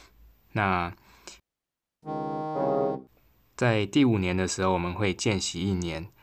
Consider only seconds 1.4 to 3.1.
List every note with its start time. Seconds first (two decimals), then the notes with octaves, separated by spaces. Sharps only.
2.05 C#2 D#3
2.55 C2 C#3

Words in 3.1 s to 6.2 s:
在第五年的时候，我们会见习一年。